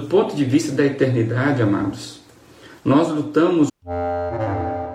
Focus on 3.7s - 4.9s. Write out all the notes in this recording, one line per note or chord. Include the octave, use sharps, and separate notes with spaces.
F2
A#2
A2
G2
F2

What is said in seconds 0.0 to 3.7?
ponto de vista da eternidade, amados, nós lutamos